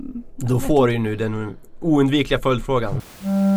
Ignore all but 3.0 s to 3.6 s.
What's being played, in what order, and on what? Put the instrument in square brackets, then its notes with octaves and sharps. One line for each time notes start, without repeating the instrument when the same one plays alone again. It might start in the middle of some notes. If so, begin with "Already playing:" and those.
[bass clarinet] G3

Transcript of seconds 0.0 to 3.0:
då får du ju nu den oundvikliga följdfrågan.